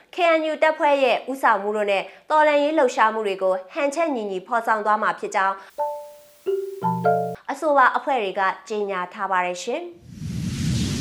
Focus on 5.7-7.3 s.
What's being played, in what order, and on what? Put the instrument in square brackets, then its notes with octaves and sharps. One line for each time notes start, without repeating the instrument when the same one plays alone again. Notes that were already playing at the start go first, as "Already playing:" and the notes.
[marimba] D5 A5
F#4 G4
B2 F3 A5 B5
A4 D5 D#5 F5 F6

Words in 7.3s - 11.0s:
အဆိုပါအဖွဲ့တွေကကြေညာထားပါတယ်ရှင်။